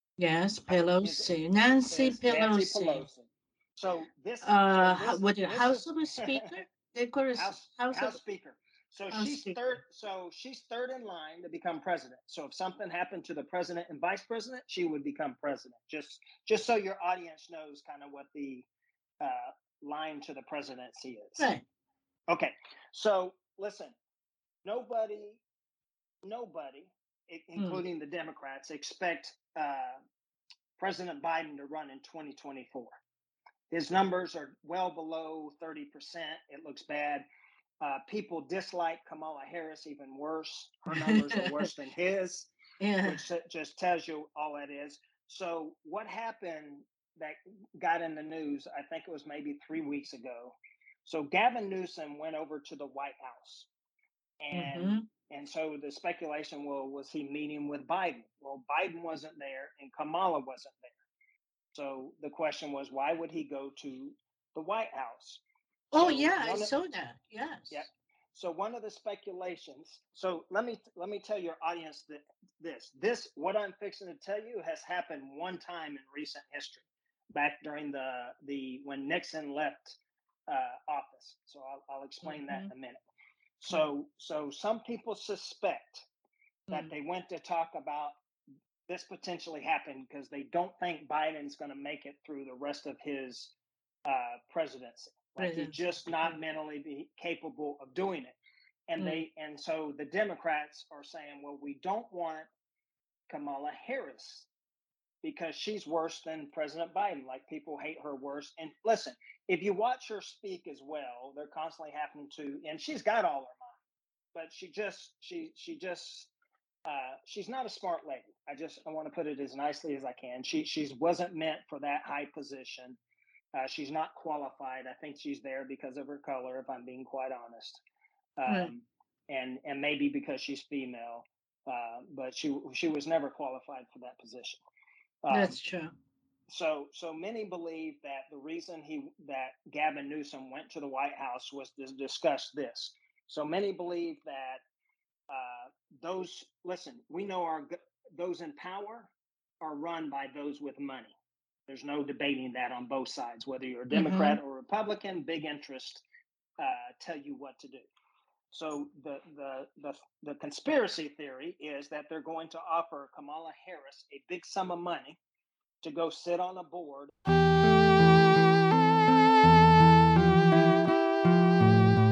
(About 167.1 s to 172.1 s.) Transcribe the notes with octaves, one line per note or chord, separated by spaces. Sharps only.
E2 G4
A3
E3
E3
C4 A4
C4
E2
E3
F3 G4
E4
E4 G4
F3
A2
A2